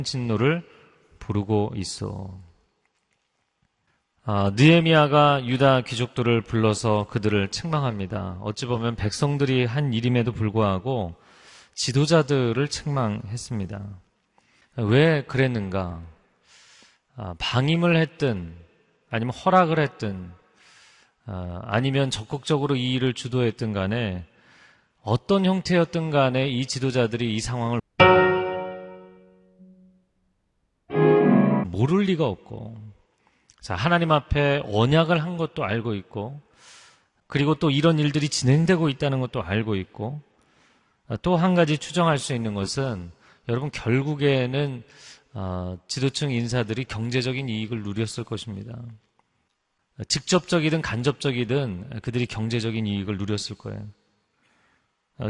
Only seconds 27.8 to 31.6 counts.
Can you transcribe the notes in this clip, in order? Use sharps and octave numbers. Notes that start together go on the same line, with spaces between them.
F#3 A#4
D#3 F#3 C4 F4 G#4
C#3 E3 G3 A3 B3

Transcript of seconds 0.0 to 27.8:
진노를 부르고 있어. 아, 느에미아가 유다 귀족들을 불러서 그들을 책망합니다. 어찌 보면 백성들이 한 일임에도 불구하고 지도자들을 책망했습니다. 왜 그랬는가? 아, 방임을 했든 아니면 허락을 했든 아, 아니면 적극적으로 이 일을 주도했든 간에 어떤 형태였든 간에 이 지도자들이 이 상황을